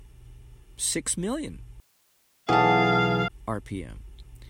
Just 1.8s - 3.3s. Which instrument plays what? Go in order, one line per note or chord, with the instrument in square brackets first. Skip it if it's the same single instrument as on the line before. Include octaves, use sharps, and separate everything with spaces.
[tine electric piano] B1 E3 G#4 [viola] F5 [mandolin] F#5 A5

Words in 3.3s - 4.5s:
RPM.